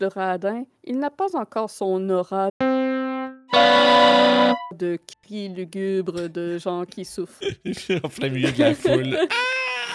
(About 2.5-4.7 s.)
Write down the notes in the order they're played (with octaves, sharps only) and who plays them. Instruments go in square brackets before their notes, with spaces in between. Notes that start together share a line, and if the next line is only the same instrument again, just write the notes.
[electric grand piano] C4
[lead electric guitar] B3 C#4 [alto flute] D5 [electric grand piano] F5 C#6 [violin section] B5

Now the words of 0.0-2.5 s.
de Radin. Il n'a pas encore son aura